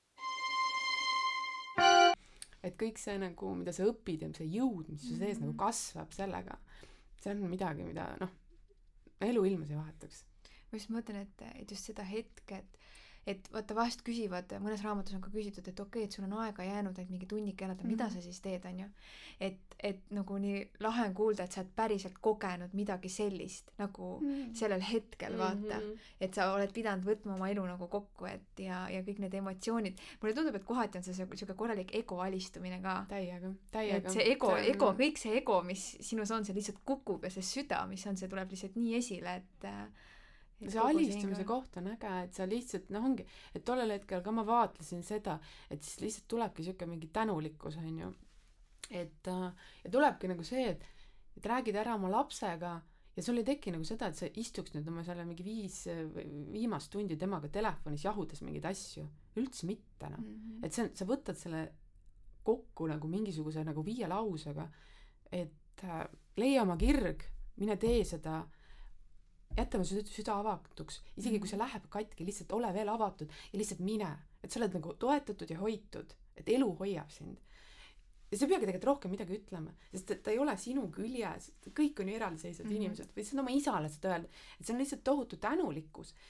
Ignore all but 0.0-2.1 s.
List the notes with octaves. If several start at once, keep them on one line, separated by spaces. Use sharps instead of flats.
C6
F4 G4 G5 F#6